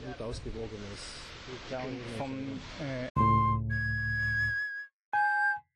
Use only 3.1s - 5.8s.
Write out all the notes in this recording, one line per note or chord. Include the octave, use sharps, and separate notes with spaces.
C#2 A2 C6
G#6
G#5 G6